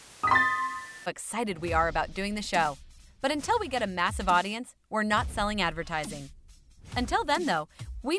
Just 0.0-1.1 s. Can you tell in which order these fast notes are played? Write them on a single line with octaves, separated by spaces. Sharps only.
D#6 B6 C6 A6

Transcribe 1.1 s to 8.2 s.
excited we are about doing the show. But until we get a massive audience, we're not selling advertising. Until then, though, we